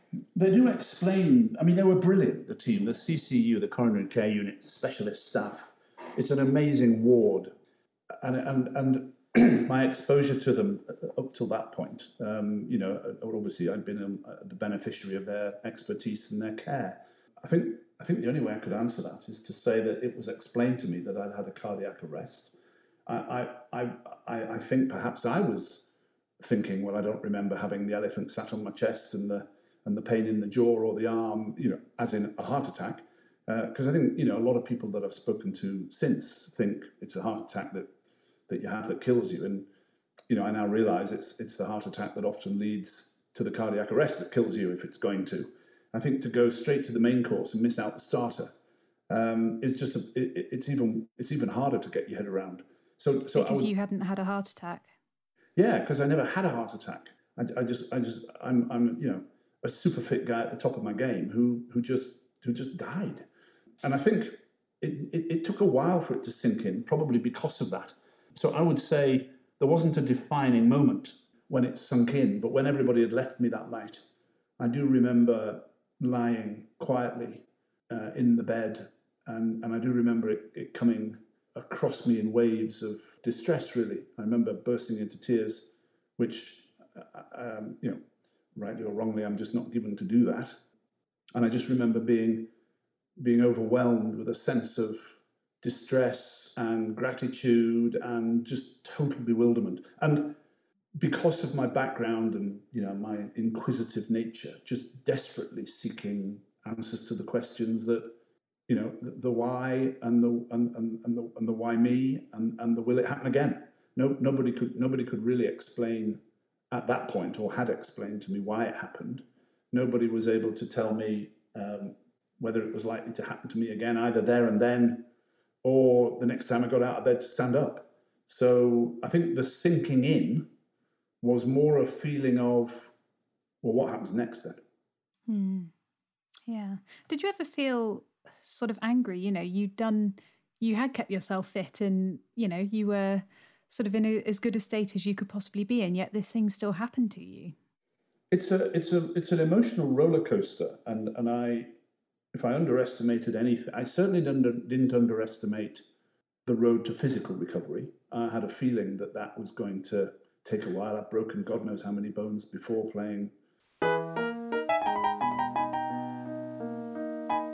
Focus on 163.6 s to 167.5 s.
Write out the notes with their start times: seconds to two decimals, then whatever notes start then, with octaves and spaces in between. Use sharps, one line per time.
163.82 E3 G#4 B4
164.16 A#3 A#4
164.52 D#4 A#4
164.69 E5 G#5
164.82 G#5
164.86 G#3 G5 A#5
164.96 B5
165.04 G5 A#5
165.21 B2 G#5 B5
165.31 B5
165.39 G5 A#5
165.55 D#4 G#5 B5
165.73 G5 A#5
165.90 B2
166.25 D#4
166.60 A#3
166.95 D#4
167.30 D#4 G#5 B5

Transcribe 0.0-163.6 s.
they do explain. I mean, they were brilliant. The team, the CCU, the coronary care unit, specialist staff. It's an amazing ward, and and and my exposure to them up till that point, um, you know, obviously I'd been uh, the beneficiary of their expertise and their care. I think I think the only way I could answer that is to say that it was explained to me that I'd had a cardiac arrest. I I I, I think perhaps I was thinking, well, I don't remember having the elephant sat on my chest and the and the pain in the jaw or the arm, you know, as in a heart attack. Because uh, I think you know a lot of people that I've spoken to since think it's a heart attack that that you have that kills you. And you know, I now realise it's it's the heart attack that often leads to the cardiac arrest that kills you if it's going to. I think to go straight to the main course and miss out the starter um, is just a, it, it's even it's even harder to get your head around. So, so because you hadn't had a heart attack. Yeah, because I never had a heart attack. I, I, just I just I'm I'm you know a super fit guy at the top of my game who who just who just died, and I think it, it, it took a while for it to sink in, probably because of that. So I would say there wasn't a defining moment when it sunk in, but when everybody had left me that night, I do remember lying quietly uh, in the bed, and, and I do remember it, it coming across me in waves of distress, really. I remember bursting into tears, which, uh, um, you know, rightly or wrongly, I'm just not given to do that. And I just remember being being overwhelmed with a sense of distress and gratitude and just total bewilderment. And because of my background and you know my inquisitive nature, just desperately seeking answers to the questions that you know the, the why and the and, and, and the and the why me and, and the will it happen again. No, nobody could nobody could really explain at that point or had explained to me why it happened. Nobody was able to tell me um, whether it was likely to happen to me again, either there and then or the next time I got out of bed to stand up. So I think the sinking in was more a feeling of, well, what happens next then? Hmm. Yeah. Did you ever feel sort of angry? You know, you'd done, you had kept yourself fit and, you know, you were sort of in a, as good a state as you could possibly be, and yet this thing still happened to you. It's a, it's a, it's an emotional roller coaster, and and I if I underestimated anything, I certainly didn't, didn't underestimate the road to physical recovery. I had a feeling that that was going to take a while. I've broken God knows how many bones before playing,